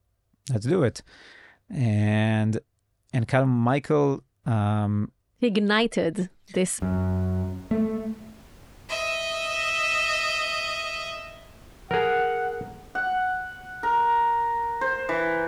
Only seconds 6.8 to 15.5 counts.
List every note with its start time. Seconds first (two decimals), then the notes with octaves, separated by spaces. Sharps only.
6.82 F#2
7.71 A3
8.89 D#5 E5
11.91 G#4 A#4 F#5
12.95 F#5
13.83 A#4
14.81 C5
15.09 E3